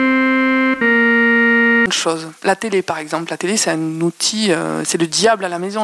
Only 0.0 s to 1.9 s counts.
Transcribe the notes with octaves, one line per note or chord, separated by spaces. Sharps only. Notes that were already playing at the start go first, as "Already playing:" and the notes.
Already playing: C4
A#3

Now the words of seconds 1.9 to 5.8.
de choses. La télé, par exemple, la télé, c'est un outil, euh, c'est le diable à la maison,